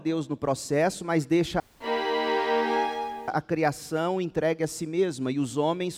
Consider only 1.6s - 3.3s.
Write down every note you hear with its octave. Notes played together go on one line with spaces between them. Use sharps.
A#3 D#4 G4 B5
G#5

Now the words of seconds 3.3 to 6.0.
a criação entregue a si mesma e os homens